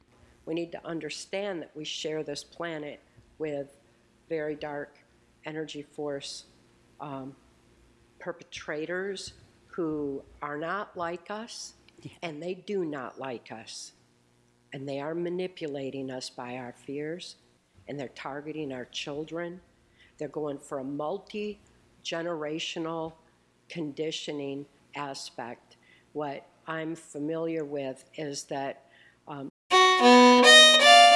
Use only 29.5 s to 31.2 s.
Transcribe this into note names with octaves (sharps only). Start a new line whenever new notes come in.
F#4
B3
D#5
D5 F5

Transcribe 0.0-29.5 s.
We need to understand that we share this planet with very dark energy force um, perpetrators who are not like us, and they do not like us. And they are manipulating us by our fears, and they're targeting our children. They're going for a multi generational conditioning aspect. What I'm familiar with is that um,